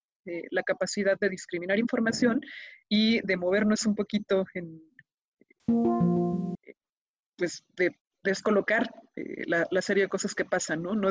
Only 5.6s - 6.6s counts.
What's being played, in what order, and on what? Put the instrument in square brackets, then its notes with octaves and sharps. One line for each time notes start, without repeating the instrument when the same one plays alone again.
[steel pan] A#3
F4
F3
F4
G3